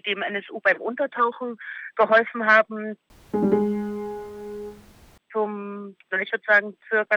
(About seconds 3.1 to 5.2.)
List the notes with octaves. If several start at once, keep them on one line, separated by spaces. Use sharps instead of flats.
G#3
G3
G#3